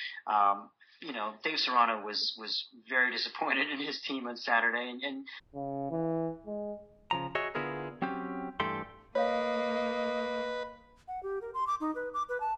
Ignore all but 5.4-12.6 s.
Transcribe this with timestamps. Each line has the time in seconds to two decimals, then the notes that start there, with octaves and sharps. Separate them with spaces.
5.55 C#3
5.91 E3
6.47 G#3
7.11 C#3 F3 A#5
7.35 F#4 G#4 C#5 D#5 E5
7.55 D3 B3 E4 F4 G#4 A#4
8.02 F#3 C4 C#4 G4
8.60 G2 E3 A3 G4 A4 C6
9.15 A#3 B4 C#5 D#5 F5
11.08 F#5
11.23 G4
11.41 A#4
11.54 C6
11.67 D6
11.80 D#4
11.95 B4
12.14 D6
12.29 B4
12.40 A5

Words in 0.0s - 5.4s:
um, you know, Dave Serrano was was very disappointed in his team on Saturday, and, and